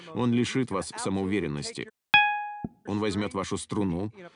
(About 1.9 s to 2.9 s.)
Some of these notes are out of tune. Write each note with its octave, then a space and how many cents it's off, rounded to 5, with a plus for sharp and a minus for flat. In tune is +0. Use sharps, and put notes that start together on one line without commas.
G#5 +0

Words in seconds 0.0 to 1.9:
Он лишит вас самоуверенности.